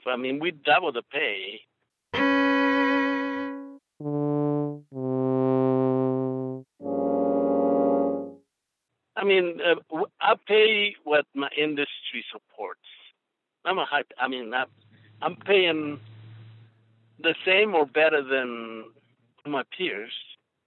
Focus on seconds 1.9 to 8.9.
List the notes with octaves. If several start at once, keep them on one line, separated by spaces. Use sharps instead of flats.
C#4 B4
D3
C3
G2 F3 A#3 C#4 G#4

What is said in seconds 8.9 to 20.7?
I mean, uh, I pay what my industry supports. I'm a high. I mean, I, I'm paying the same or better than my peers.